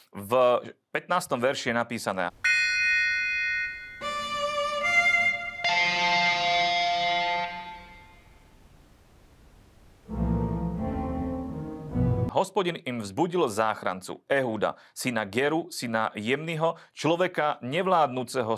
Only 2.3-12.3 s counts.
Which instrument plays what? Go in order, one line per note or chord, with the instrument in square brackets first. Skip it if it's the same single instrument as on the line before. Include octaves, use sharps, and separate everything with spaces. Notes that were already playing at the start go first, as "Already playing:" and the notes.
[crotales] F#6 A#6 C7 D#7
[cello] D5
F5
[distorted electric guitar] F5 A5
[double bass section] C2 A#2 E3 F3 A3 A#3
F1 D#2 A3 C4 C#4
D#3
F1 A#1 G2 B2 E3 B3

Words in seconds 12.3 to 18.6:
hospodin im vzbudil záchrancu Ehúda, syna Geru, syna Jemnyho, človeka nevládnúceho